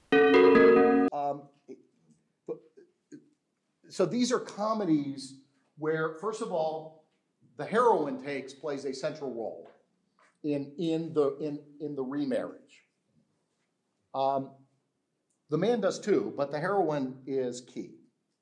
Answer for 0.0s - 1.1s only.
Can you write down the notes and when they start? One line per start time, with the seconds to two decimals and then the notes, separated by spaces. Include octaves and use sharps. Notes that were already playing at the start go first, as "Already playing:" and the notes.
0.12 C#4 A4
0.34 F#4 A#4
0.55 A#3 A#4
0.76 C#4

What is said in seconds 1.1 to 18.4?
Um, so these are comedies where, first of all, the heroine takes plays a central role in, in, the, in, in the remarriage. Um, the man does too, but the heroine is key.